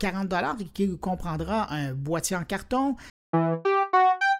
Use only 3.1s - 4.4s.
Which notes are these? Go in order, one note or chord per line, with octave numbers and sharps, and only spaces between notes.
E3
G4
F#4
G5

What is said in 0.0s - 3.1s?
40 dollars et qui comprendra un boîtier en carton,